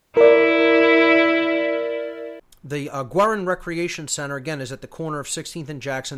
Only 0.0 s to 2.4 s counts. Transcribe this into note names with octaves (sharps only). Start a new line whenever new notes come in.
E4 A#4 D5